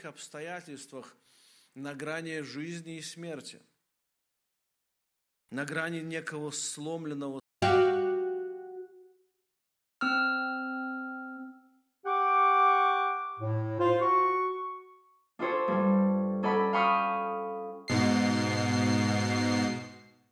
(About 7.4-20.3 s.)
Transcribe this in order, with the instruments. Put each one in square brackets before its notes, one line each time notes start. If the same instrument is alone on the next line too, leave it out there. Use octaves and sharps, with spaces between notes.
[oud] F#4 G4 F5
[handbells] C4 E6 F6
[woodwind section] G4 F#5 C#6 D6
A2
F4 C5
F#4 C#6
[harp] D4 F4 G4 A4 C5 C#5
G2 G3
C#4 A4 D5 F#5 B5
F5 G5 B5 C#6 D#6 F6
[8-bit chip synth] G#2 B2 C7